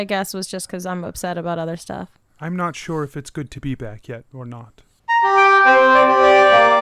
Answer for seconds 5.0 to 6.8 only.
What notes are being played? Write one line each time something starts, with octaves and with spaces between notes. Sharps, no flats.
A#5
G4
G5
C4 C5
D5
G4
D5
A#3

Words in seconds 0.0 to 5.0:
guess was just because I'm upset about other stuff. I'm not sure if it's good to be back yet or not,